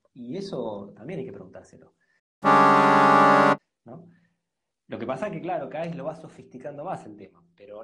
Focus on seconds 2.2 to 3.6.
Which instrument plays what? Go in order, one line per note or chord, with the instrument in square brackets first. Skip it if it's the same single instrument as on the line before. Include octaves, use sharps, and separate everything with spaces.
[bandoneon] D3 G3 G#3 C#4 D4